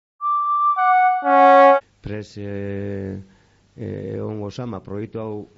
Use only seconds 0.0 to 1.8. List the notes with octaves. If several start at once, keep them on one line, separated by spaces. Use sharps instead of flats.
D6
F#5
C#4 F#5